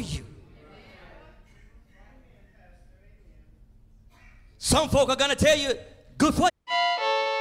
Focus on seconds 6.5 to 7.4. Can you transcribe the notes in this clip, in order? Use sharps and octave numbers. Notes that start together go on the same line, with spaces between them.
F5 B5
A4 C#5